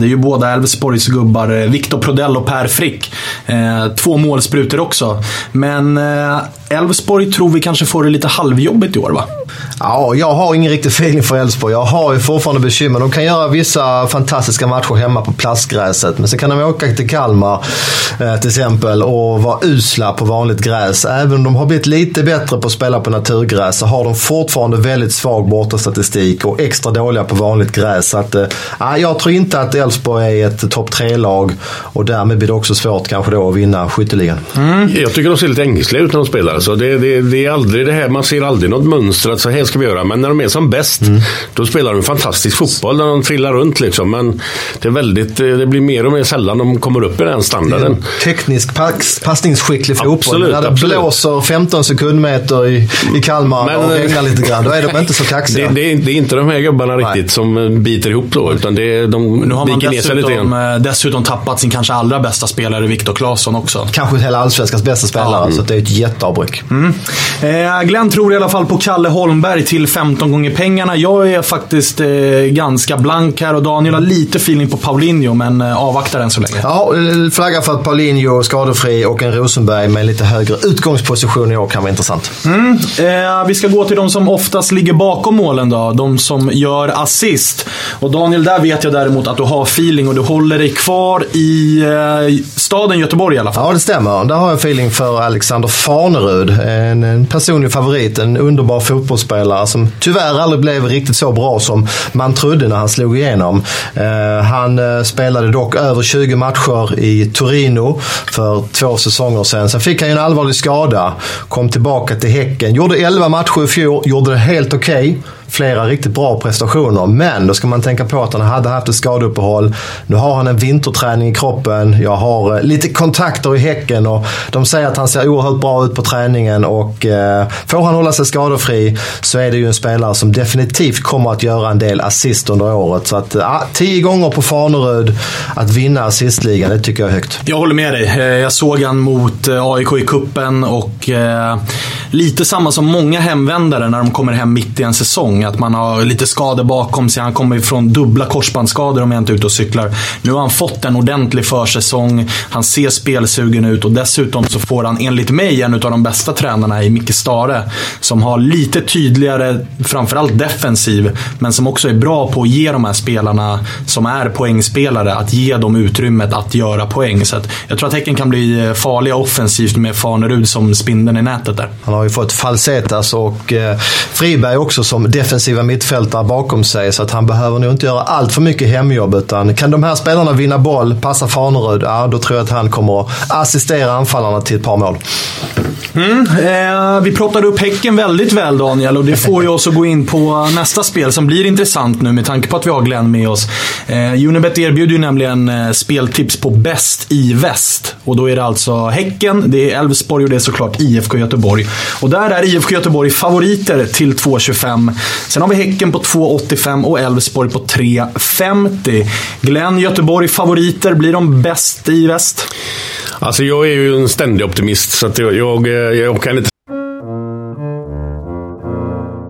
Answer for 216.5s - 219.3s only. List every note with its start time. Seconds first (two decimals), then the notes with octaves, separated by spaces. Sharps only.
216.69 C#4
217.04 A#2
217.56 D3
217.88 D2
218.26 F2
218.60 F2 A#2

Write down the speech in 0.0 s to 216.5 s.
Det är ju båda Elfsborgs gubbar, eh, Viktor Prodell och Per Frick. Eh, två målsprutor också. Men eh, Elfsborg tror vi kanske får det lite halvjobbigt i år va? Ja, jag har ingen riktig feeling för Elfsborg. Jag har ju fortfarande bekymmer. De kan göra vissa fantastiska matcher hemma på plastgräset. Men sen kan de åka till Kalmar eh, till exempel och vara usla på vanligt gräs. Även om de har blivit lite bättre på att spela på naturgräs så har de fortfarande väldigt svag bortastatistik och extra dåliga på vanligt gräs. Så att, eh, jag tror inte att Elfsborg är ett topp tre-lag och därmed blir det också svårt kanske då att vinna skytteligan. Mm. Jag tycker de ser lite ängsliga ut när de spelar. Så det, det, det, är aldrig det här, man ser aldrig något mönster att så här ska vi göra. Men när de är som bäst, mm. då spelar de fantastisk fotboll när de trillar runt. Liksom. Men det, är väldigt, det blir mer och mer sällan de kommer upp i den standarden. Teknisk pass, passningsskicklig fotboll. Absolut, när det absolut. blåser 15 sekundmeter i, i Kalmar men, och regnar lite grann, då är de inte så kaxiga. Det, det, är, det är inte de här gubbarna Nej. riktigt som biter ihop då. Utan det de nu har man dessutom, eh, dessutom tappat sin kanske allra bästa spelare, Viktor Claesson också. Kanske hela allsvenskans bästa spelare, ja. så det är ett jätteavbräck. Mm. Eh, Glenn tror i alla fall på Kalle Holmberg till 15 gånger pengarna. Jag är faktiskt eh, ganska blank här och Daniel har lite feeling på Paulinho, men eh, avvaktar än så länge. Ja, flagga för att Paulinho är skadefri och en Rosenberg med lite högre utgångsposition i år kan vara intressant. Mm. Eh, vi ska gå till de som oftast ligger bakom målen då. De som gör assist. Och Daniel, där vet jag däremot att du har feeling och du håller dig kvar i eh, staden Göteborg i alla fall. Ja, det stämmer. Där har jag feeling för Alexander Farnerud. En, en personlig favorit, en underbar fotbollsspelare som tyvärr aldrig blev riktigt så bra som man trodde när han slog igenom. Eh, han eh, spelade dock över 20 matcher i Torino för två säsonger sedan. Sen fick han en allvarlig skada, kom tillbaka till Häcken, gjorde 11 matcher i fjol, gjorde det helt okej. Okay flera riktigt bra prestationer. Men då ska man tänka på att han hade haft ett skadeuppehåll. Nu har han en vinterträning i kroppen. Jag har eh, lite kontakter i Häcken och de säger att han ser oerhört bra ut på träningen. Och eh, får han hålla sig skadefri så är det ju en spelare som definitivt kommer att göra en del assist under året. Så att eh, tio gånger på Fanerud att vinna assistligan, det tycker jag är högt. Jag håller med dig. Eh, jag såg han mot eh, AIK i kuppen och eh, lite samma som många hemvändare när de kommer hem mitt i en säsong. Att man har lite skador bakom sig. Han kommer ifrån dubbla korsbandsskador om jag inte är ute och cyklar. Nu har han fått en ordentlig försäsong. Han ser spelsugen ut och dessutom så får han enligt mig en av de bästa tränarna i Micke Stare. Som har lite tydligare, framförallt defensiv, men som också är bra på att ge de här spelarna som är poängspelare, att ge dem utrymmet att göra poäng. Så jag tror att Häcken kan bli eh, farliga offensivt med Farnerud som spindeln i nätet där. Han har ju fått Falsetas och eh, Friberg också som defensiv defensiva mittfältare bakom sig, så att han behöver nog inte göra allt för mycket hemjobb. Utan kan de här spelarna vinna boll, passa Farnerud, ja, då tror jag att han kommer att assistera anfallarna till ett par mål. Mm, eh, vi plottade upp Häcken väldigt väl Daniel och det får ju oss att gå in på nästa spel som blir intressant nu med tanke på att vi har Glenn med oss. Eh, Unibet erbjuder ju nämligen eh, speltips på bäst i väst. Och då är det alltså Häcken, det är Elfsborg och det är såklart IFK Göteborg. Och där är IFK Göteborg favoriter till 2,25. Sen har vi Häcken på 2,85 och Elfsborg på 3,50. Glenn, Göteborg favoriter, blir de bäst i väst? Alltså jag är ju en ständig optimist så att jag, jag, Eh, jag, kan inte